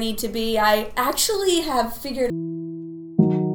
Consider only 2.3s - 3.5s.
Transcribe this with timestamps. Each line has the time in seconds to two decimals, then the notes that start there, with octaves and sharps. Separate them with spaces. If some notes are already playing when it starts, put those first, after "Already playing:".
Already playing: E3
3.18 D#3 F#3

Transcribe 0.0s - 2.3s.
need to be. I actually have figured